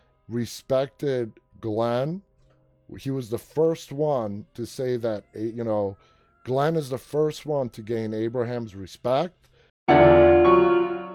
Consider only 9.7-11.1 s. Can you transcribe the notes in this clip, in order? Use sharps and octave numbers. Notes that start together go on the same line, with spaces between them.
E2 D3 F4 D5 E5 F#5
F#3 C#6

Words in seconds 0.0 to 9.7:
respected Glenn. He was the first one to say that, you know, Glenn is the first one to gain Abraham's respect.